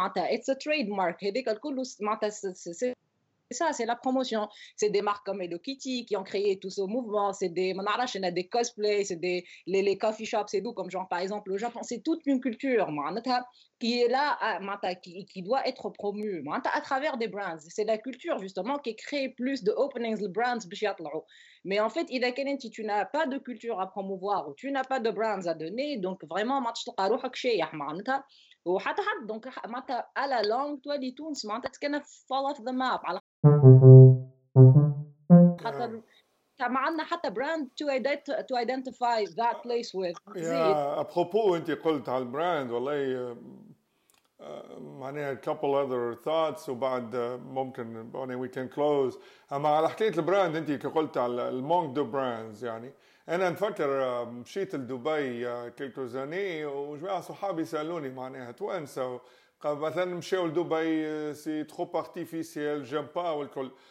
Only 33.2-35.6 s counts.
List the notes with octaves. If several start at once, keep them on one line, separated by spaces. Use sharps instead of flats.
D3
C3
C3
C3
D3
F3